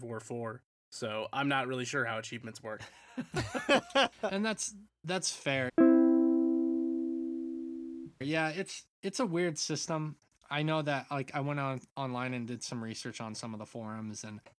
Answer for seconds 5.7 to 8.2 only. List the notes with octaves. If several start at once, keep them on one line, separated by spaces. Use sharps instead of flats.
C4 E4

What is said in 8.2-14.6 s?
Yeah, it's it's a weird system. I know that like I went on online and did some research on some of the forums and